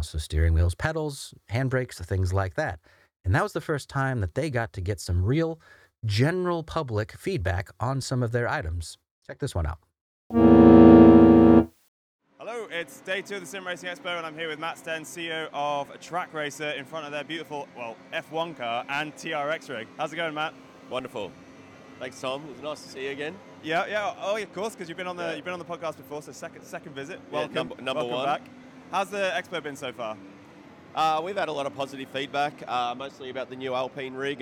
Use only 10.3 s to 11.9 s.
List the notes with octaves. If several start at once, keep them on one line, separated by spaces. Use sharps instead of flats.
E2 A2 A#3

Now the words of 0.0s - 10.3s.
So, steering wheels, pedals, handbrakes, things like that. And that was the first time that they got to get some real general public feedback on some of their items. Check this one out.